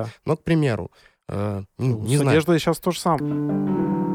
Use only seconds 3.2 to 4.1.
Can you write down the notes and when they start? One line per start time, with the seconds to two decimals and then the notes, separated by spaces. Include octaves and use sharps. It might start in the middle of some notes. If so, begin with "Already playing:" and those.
Already playing: D3
3.31 D3
3.49 G3
3.67 F#3
3.77 E3
3.87 F#3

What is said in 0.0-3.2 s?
Да. Но, к примеру, э, ну, Ну, не с знаю, одеждой сейчас то же самое.